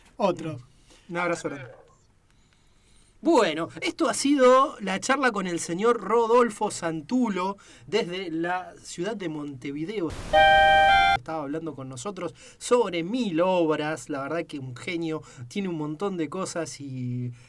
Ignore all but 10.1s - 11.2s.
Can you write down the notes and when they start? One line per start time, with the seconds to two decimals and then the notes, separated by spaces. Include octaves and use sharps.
10.33 D#5 G5
10.89 F5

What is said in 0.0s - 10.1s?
Otro. Un abrazo grande. Bueno, esto ha sido la charla con el señor Rodolfo Santulo desde la ciudad de Montevideo.